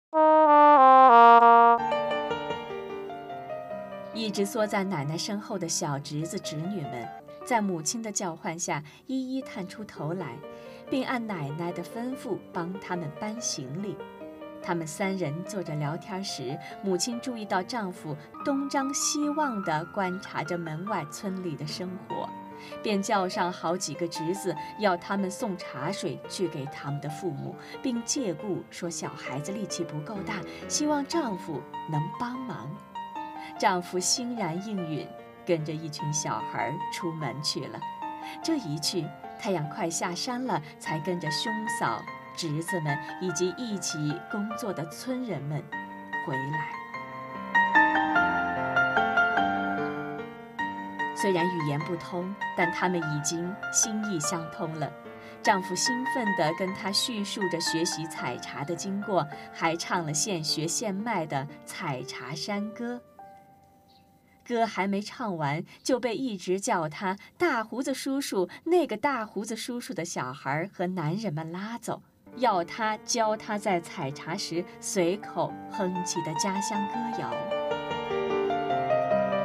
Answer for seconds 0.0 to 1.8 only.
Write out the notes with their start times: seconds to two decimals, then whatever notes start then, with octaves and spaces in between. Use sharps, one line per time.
0.15 D#4
0.47 D4
0.77 C4
1.09 A#3
1.41 A#3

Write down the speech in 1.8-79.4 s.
一直缩在奶奶身后的小侄子侄女们，在母亲的叫唤下，一一探出头来，并按奶奶的吩咐帮他们搬行李。他们三人坐着聊天时，母亲注意到丈夫东张西望地观察着门外村里的生活，便叫上好几个侄子，要他们送茶水去给他们的父母，并借故说小孩子力气不够大，希望丈夫能帮忙。丈夫欣然应允，跟着一群小孩出门去了。这一去，太阳快下山了，才跟着兄嫂。侄子们以及一起工作的村人们回来。虽然语言不通，但他们已经心意相通了。丈夫兴奋地跟她叙述着学习采茶的经过，还唱了现学现卖的采茶山歌。歌还没唱完，就被一直叫他“大胡子叔叔”那个大胡子叔叔的小孩和男人们拉走。要他教他在采茶时随口哼起的家乡歌谣。